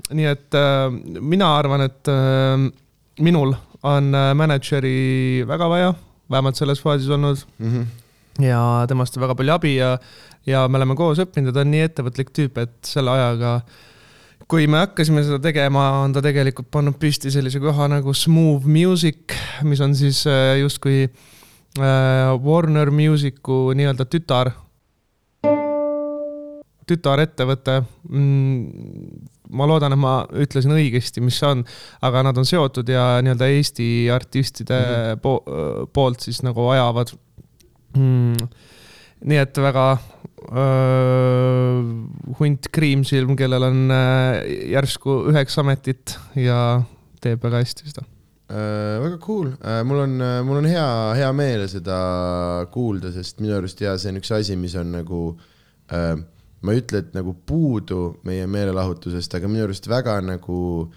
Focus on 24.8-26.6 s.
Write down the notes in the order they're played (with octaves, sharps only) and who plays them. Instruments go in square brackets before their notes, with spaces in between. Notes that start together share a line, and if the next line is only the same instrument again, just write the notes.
[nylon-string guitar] D4